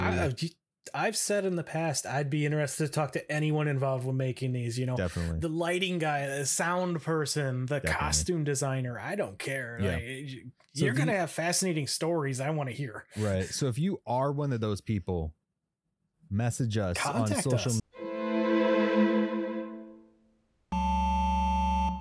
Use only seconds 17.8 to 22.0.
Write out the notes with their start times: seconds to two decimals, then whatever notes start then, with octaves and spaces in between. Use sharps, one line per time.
17.96 A3 E4 B4 C5
20.72 C#2 F#3 A5